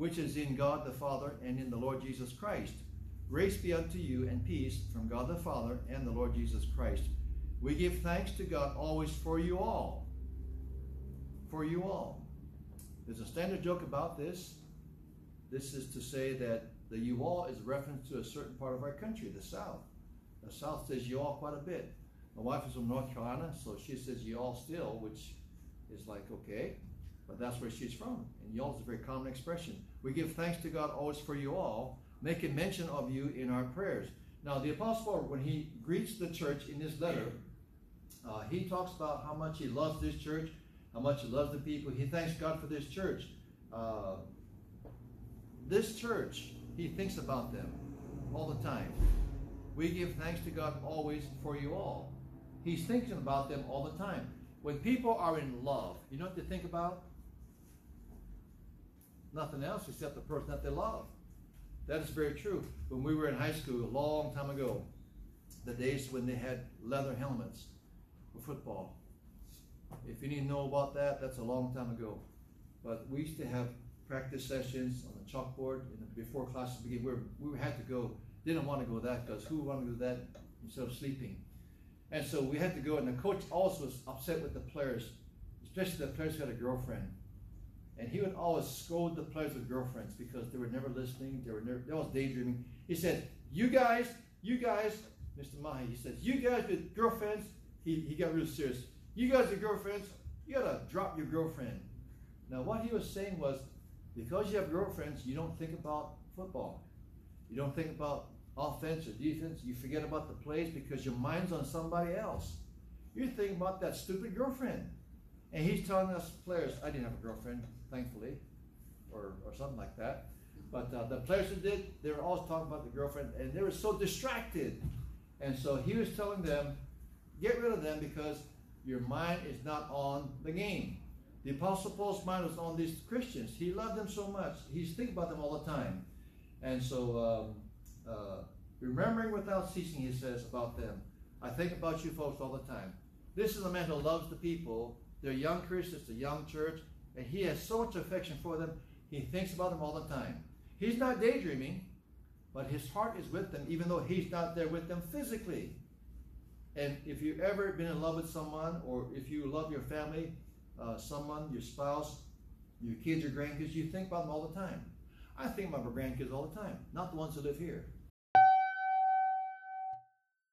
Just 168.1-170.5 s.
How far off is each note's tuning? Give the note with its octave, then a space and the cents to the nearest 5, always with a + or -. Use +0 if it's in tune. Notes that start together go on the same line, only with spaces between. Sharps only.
F#5 +45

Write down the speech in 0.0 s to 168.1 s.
which is in God the Father and in the Lord Jesus Christ. Grace be unto you and peace from God the Father and the Lord Jesus Christ. We give thanks to God always for you all. For you all. There's a standard joke about this. This is to say that the you all is a reference to a certain part of our country, the South. The South says you all quite a bit. My wife is from North Carolina, so she says you all still, which is like, okay, but that's where she's from. And y'all is a very common expression. We give thanks to God always for you all, making mention of you in our prayers. Now, the Apostle Paul, when he greets the church in this letter, uh, he talks about how much he loves this church, how much he loves the people. He thanks God for this church. Uh, this church, he thinks about them all the time. We give thanks to God always for you all. He's thinking about them all the time. When people are in love, you know what they think about? Nothing else except the person that they love. That is very true. When we were in high school a long time ago, the days when they had leather helmets for football. If you need to know about that, that's a long time ago. But we used to have practice sessions on the chalkboard before classes began. We, were, we had to go, didn't want to go that because who wanted to do that instead of sleeping? And so we had to go, and the coach also was upset with the players, especially the players who had a girlfriend. And he would always scold the players with girlfriends because they were never listening, they were never, they always daydreaming. He said, You guys, you guys, Mr. Mahi, he said, You guys with girlfriends, he, he got real serious. You guys with girlfriends, you gotta drop your girlfriend. Now, what he was saying was, because you have girlfriends, you don't think about football. You don't think about offense or defense. You forget about the plays because your mind's on somebody else. You're thinking about that stupid girlfriend. And he's telling us players, I didn't have a girlfriend, thankfully, or, or something like that. But uh, the players who did, they were always talking about the girlfriend, and they were so distracted. And so he was telling them, get rid of them because your mind is not on the game. The Apostle Paul's mind was on these Christians. He loved them so much. He's thinking about them all the time. And so, um, uh, remembering without ceasing, he says about them, I think about you folks all the time. This is a man who loves the people. They're young Christians, a young church, and he has so much affection for them. He thinks about them all the time. He's not daydreaming, but his heart is with them, even though he's not there with them physically. And if you've ever been in love with someone, or if you love your family, uh, someone, your spouse, your kids or grandkids, you think about them all the time. I think about my grandkids all the time, not the ones who live here,